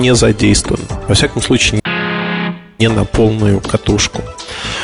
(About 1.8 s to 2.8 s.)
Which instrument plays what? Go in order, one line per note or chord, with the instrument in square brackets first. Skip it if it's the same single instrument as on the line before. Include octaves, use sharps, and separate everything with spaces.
[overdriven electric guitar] F3 G#3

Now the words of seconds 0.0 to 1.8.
не задействован. Во всяком случае,